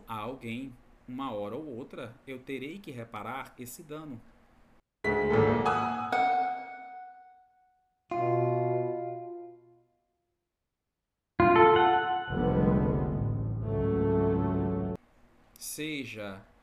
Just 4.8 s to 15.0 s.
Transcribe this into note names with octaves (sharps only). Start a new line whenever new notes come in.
D2 G#3 B6
G#1 A#2 A4
A#3
F#5 G#5 D#6 E6 F#6
F#5
B2 F4
F4
A4
F#5
F1 C2 D3 G3 G#3 B3
A1
G#1 C#2 F#3 A3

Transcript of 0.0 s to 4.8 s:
a alguém, uma hora ou outra eu terei que reparar esse dano.